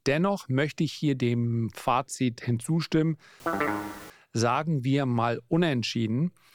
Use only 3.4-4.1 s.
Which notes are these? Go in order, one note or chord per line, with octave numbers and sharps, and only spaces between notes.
E3
G2
D3
G#2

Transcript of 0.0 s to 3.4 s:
Dennoch möchte ich hier dem Fazit hinzustimmen,